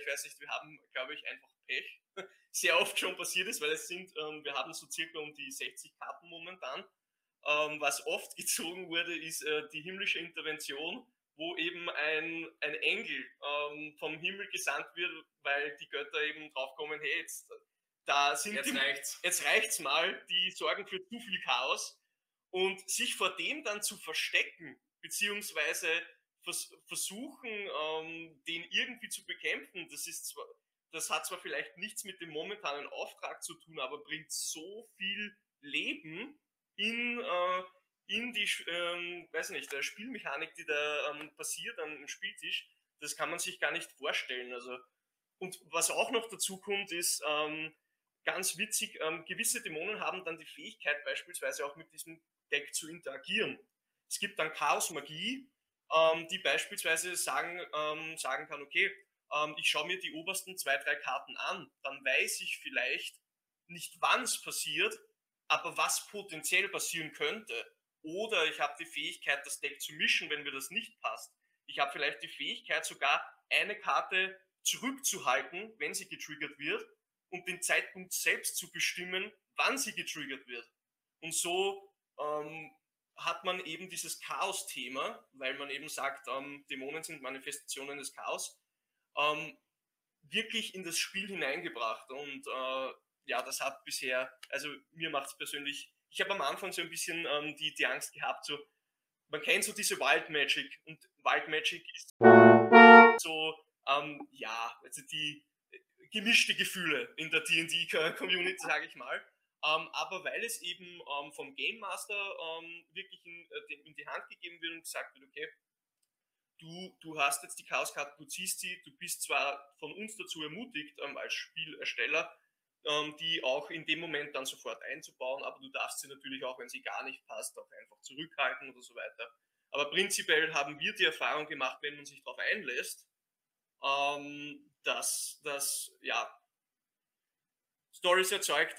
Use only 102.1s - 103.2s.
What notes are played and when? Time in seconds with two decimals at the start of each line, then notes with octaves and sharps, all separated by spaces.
102.22 A#2 A3 F#4
102.72 A#3 F#4 A4 A#4